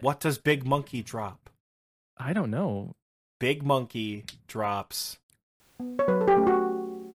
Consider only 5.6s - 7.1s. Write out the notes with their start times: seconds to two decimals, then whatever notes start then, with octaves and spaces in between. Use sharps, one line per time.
5.80 B3
5.99 C#5
6.08 F#3 B4
6.21 A4
6.28 G4
6.37 A3 C#4
6.47 F#4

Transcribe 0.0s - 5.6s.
what does big monkey drop? I don't know. Big monkey drops